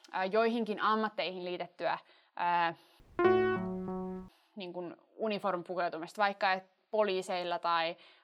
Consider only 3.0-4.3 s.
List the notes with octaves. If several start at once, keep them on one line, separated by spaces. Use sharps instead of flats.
F4
A2 F#4
F#3
F#3